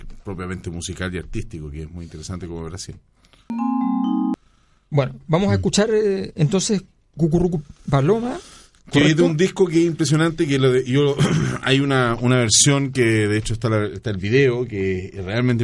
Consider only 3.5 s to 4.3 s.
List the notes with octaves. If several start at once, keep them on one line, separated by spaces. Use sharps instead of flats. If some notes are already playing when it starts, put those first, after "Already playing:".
Already playing: A#3
C4 G#5
G3
D#4